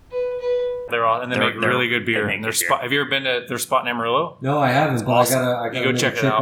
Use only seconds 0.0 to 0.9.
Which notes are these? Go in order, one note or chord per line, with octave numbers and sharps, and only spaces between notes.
B4
B4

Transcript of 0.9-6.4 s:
They're all, and they They're- make they're- really good they beer. make Their good spot. beer. Have you ever been to their spot in Amarillo? No, I haven't. It's but awesome. I gotta, I gotta go check it out.